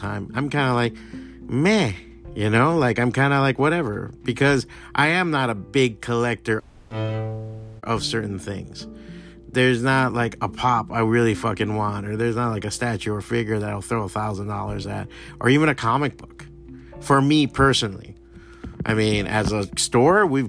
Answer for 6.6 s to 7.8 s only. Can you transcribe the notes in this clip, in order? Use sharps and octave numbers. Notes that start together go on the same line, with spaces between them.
A2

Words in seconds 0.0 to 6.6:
time. I'm kind of like, meh, you know, like I'm kind of like whatever because I am not a big collector